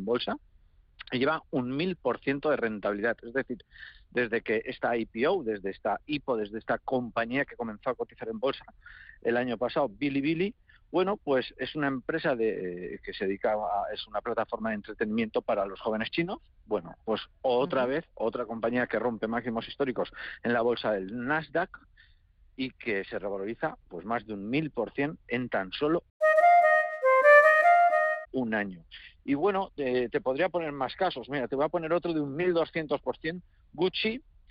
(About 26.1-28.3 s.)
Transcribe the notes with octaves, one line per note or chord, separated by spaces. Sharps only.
D#5
D#5
F5
D#5
C5
D5
D#5
F5
D#5